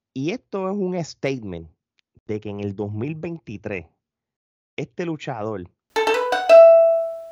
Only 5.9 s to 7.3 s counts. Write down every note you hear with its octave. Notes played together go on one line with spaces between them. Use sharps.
A4
A4
B4
F#5
E5